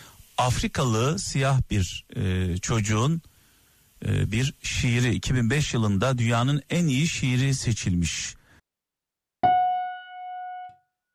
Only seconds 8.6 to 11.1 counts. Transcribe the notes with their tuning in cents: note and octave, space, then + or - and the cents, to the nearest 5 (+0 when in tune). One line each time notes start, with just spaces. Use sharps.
F#5 -25